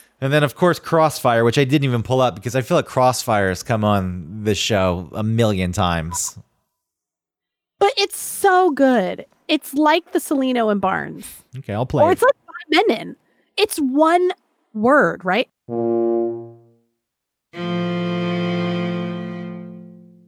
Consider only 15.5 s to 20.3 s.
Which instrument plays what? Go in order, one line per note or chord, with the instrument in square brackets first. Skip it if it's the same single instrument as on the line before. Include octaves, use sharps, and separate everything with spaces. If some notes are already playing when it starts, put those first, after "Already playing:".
[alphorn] A#2
[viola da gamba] A2 F3